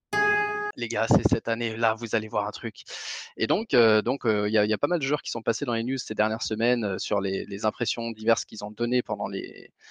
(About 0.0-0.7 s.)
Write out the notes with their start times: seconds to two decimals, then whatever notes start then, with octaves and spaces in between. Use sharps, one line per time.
0.13 G#4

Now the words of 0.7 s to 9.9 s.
les gars, c'est cette année, là vous allez voir un truc. Et donc, euh, donc euh, il y, a, pas mal de joueurs qui sont passés dans les news ces dernières semaines euh, sur les, impressions diverses qu'ils ont données pendant les